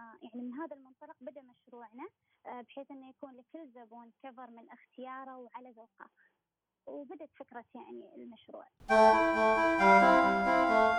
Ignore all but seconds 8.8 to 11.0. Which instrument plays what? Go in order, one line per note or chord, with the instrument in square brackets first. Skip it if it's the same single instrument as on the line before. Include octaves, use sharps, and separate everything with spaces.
[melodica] A3 G5
E4
A3
E4
G3 F5
C4 E4
G3
C4 E4
A3